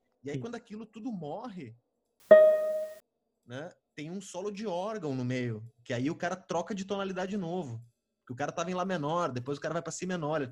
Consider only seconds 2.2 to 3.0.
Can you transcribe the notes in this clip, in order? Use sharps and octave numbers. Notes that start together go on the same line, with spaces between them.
D#5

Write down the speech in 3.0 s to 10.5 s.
né, tem um solo de órgão no meio, que aí o cara troca de tonalidade de novo que o cara tava em Lá menor, depois o cara vai para Si menor, ele